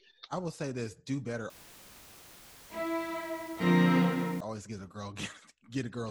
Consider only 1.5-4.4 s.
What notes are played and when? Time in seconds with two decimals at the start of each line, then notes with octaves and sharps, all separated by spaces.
2.72 E4
3.58 D3 F3 A#3 C4 F4 A#4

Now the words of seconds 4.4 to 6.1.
Always get a girl. Get, get a girl.